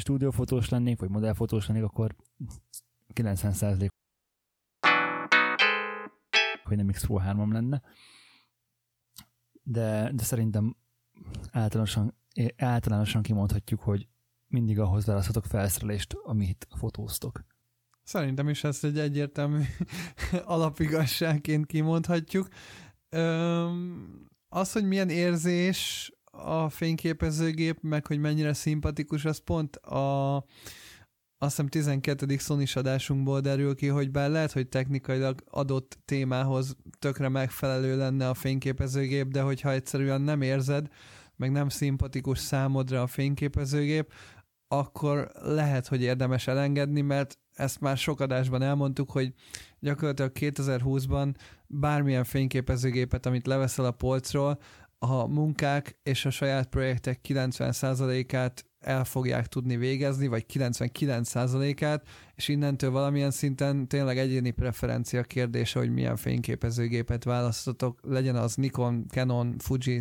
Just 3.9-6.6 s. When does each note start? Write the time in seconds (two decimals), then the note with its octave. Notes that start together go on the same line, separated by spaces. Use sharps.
4.84 B2 E3 F#3 D4 F#4 B4
5.32 F#3 B3 D#4 F#4
5.59 G#3 A4 B4 C5 G5
6.33 G4 A4 E5 G#5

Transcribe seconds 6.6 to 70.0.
hogy nem X Pro 3 lenne. De, de szerintem általánosan, általánosan kimondhatjuk, hogy mindig ahhoz választhatok felszerelést, amit fotóztok. Szerintem is ezt egy egyértelmű alapigasságként kimondhatjuk. Öm, az, hogy milyen érzés a fényképezőgép, meg hogy mennyire szimpatikus, az pont a azt hiszem 12. sony adásunkból derül ki, hogy bár lehet, hogy technikailag adott témához tökre megfelelő lenne a fényképezőgép, de hogyha egyszerűen nem érzed, meg nem szimpatikus számodra a fényképezőgép, akkor lehet, hogy érdemes elengedni, mert ezt már sok adásban elmondtuk, hogy gyakorlatilag 2020-ban bármilyen fényképezőgépet, amit leveszel a polcról, a munkák és a saját projektek 90%-át el fogják tudni végezni, vagy 99%-át, és innentől valamilyen szinten tényleg egyéni preferencia kérdése, hogy milyen fényképezőgépet választotok, legyen az Nikon, Canon, Fuji,